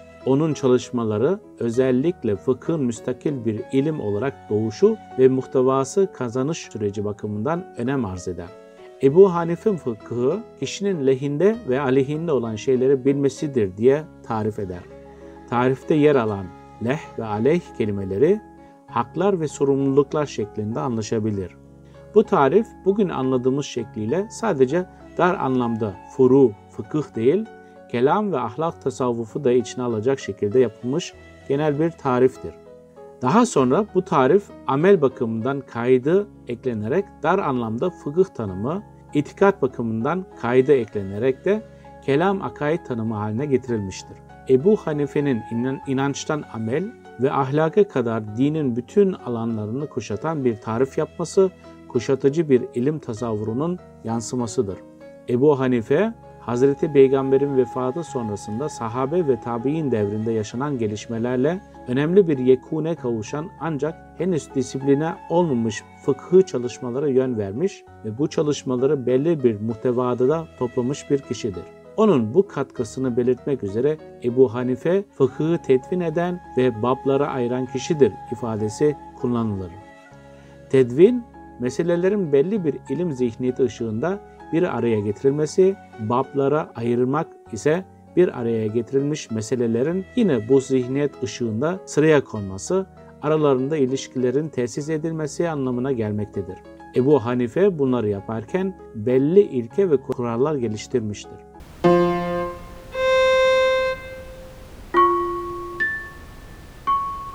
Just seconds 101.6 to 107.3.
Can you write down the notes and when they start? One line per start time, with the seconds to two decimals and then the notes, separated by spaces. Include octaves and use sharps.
101.84 F3
102.96 C5
104.94 F4 C#6
105.80 A6
106.87 C#6